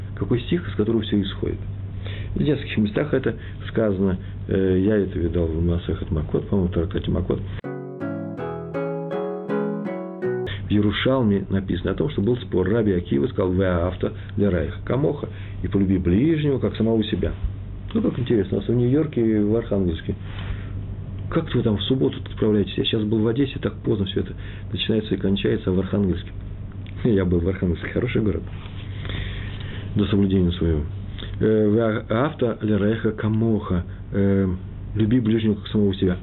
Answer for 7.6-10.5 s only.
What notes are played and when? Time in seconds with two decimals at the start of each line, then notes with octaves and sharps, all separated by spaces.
7.64 C#3 F#3 B3
8.00 G#2 E3 C#4 E4
8.37 E2 B2 B3 E4 G#4
8.74 E3 C#4 G#4 C#5
9.11 F#3 E4 G#4 C#5
9.48 E3 G#3 C#4 G#4 B4
9.85 F#3 E4 C#5
10.22 B2 F#3 B3 F#4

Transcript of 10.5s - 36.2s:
в Ярушалме написано о том, что был спор. Раби Акива сказал, вы авто для Райха Камоха, и полюби ближнего, как самого себя. Ну, как интересно, у нас в Нью-Йорке и в Архангельске. Как вы там в субботу отправляетесь? Я сейчас был в Одессе, так поздно все это начинается и кончается, а в Архангельске. Я был в Архангельске, хороший город. До соблюдения своего. Э, авто Лерейха Камоха. Э, люби ближнего как самого себя.